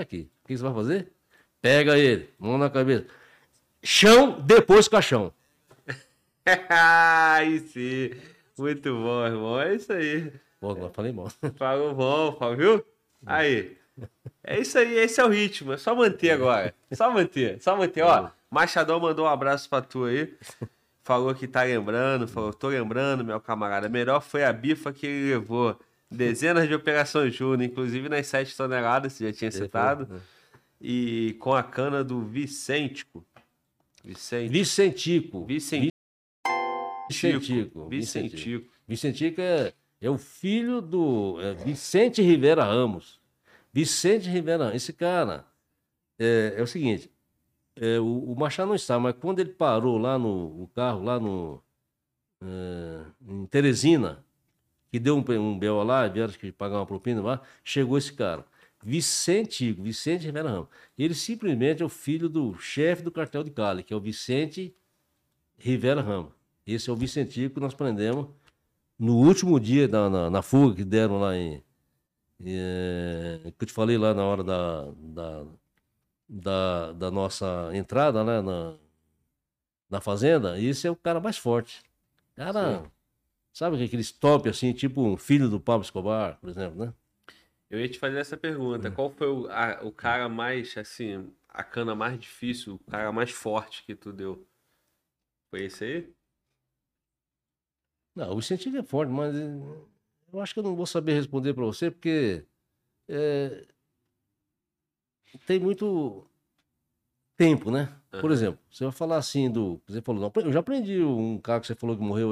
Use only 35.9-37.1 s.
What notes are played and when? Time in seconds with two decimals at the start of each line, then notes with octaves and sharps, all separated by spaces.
36.45 C3 B3 F4 G5 A5 C6